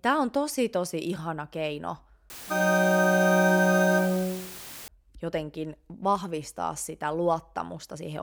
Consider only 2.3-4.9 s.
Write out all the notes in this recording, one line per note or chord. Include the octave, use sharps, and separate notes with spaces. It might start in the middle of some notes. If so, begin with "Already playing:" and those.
F#3 D#4 G5 D#6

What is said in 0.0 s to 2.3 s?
tämä on tosi tosi ihana keino